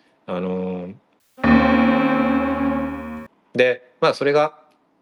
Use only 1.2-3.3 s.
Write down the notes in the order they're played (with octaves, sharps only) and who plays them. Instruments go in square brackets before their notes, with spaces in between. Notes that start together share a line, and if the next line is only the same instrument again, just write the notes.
[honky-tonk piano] D#2 [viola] C4 [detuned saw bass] C#4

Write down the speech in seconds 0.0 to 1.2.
あの